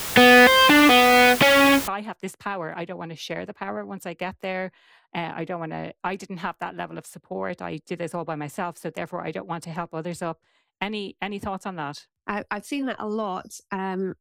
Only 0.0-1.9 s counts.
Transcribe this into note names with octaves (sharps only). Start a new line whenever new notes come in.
B3
C5
D4
B3
C#4